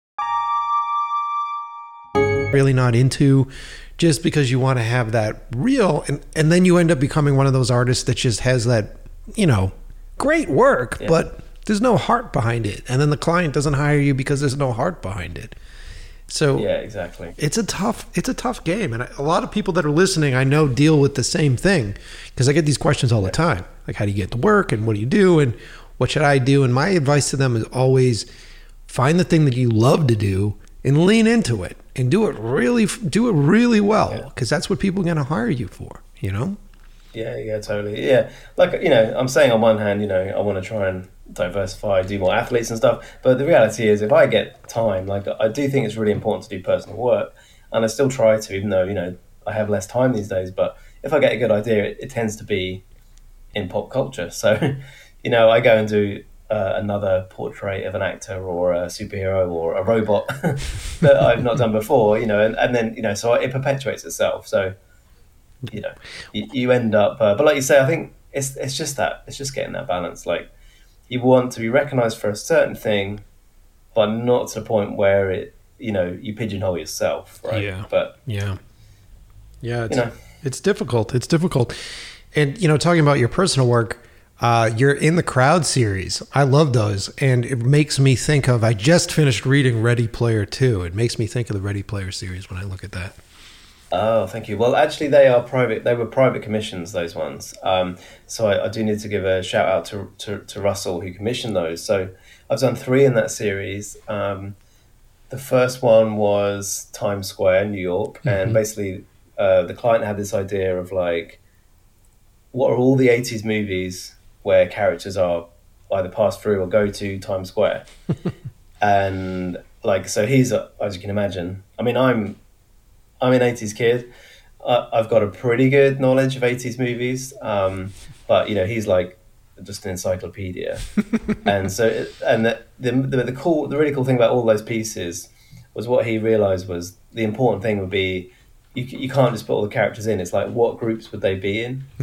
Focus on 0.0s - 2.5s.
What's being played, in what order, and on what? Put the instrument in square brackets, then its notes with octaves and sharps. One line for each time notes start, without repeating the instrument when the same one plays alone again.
[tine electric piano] G#5 A#5 [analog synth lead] D6
[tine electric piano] G1 G#2 C#4 [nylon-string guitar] G#4 [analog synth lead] C#7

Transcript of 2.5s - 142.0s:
really not into just because you want to have that reel and and then you end up becoming one of those artists that just has that you know great work but there's no heart behind it. And then the client doesn't hire you because there's no heart behind it. So yeah, exactly. It's a tough it's a tough game, and a lot of people that are listening, I know, deal with the same thing because I get these questions all the time, like how do you get to work and what do you do and what should I do? And my advice to them is always find the thing that you love to do and lean into it and do it really do it really well because yeah. that's what people are going to hire you for. You know. Yeah, yeah, totally. Yeah, like you know, I'm saying on one hand, you know, I want to try and diversify, do more athletes and stuff. But the reality is, if I get time, like I do think it's really important to do personal work, and I still try to, even though you know I have less time these days. But if I get a good idea, it, it tends to be in pop culture. So, you know, I go and do uh, another portrait of an actor or a superhero or a robot that I've not done before, you know, and, and then, you know, so it perpetuates itself. So, you know, you, you end up, uh, but like you say, I think it's, it's just that, it's just getting that balance. Like you want to be recognized for a certain thing, but not to the point where it, you know, you pigeonhole yourself. Right. Yeah. But Yeah. Yeah. It's, You know. it's difficult. It's difficult. And, you know, talking about your personal work, uh, you're in the crowd series. I love those. And it makes me think of, I just finished reading Ready Player 2. It makes me think of the Ready Player series when I look at that. Oh, thank you. Well, actually, they are private. They were private commissions. Those ones. Um, so I, I do need to give a shout out to, to to Russell who commissioned those. So I've done three in that series. Um, the first one was Times Square, New York, and basically uh, the client had this idea of like, what are all the '80s movies where characters are either pass through or go to Times Square, and like so he's as you can imagine. I mean, I'm I'm an '80s kid. I, I've got a pretty good knowledge of '80s movies, um, but you know, he's like just an encyclopedia. and so, and the, the the the cool, the really cool thing about all those pieces was what he realized was the important thing would be you, you can't just put all the characters in. It's like what groups would they be in,